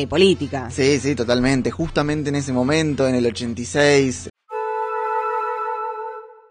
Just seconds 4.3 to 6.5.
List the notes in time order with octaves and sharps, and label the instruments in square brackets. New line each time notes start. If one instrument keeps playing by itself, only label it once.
[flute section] A4 B4 A5 E6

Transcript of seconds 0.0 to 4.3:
y política. Sí, sí, totalmente. Justamente en ese momento, en el 86,